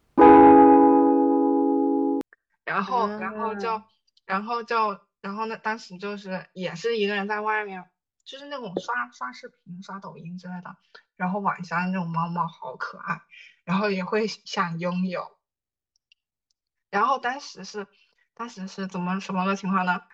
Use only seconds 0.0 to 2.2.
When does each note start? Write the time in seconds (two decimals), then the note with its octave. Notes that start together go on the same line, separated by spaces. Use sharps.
0.18 C#4 E4 G#4 B4 G#5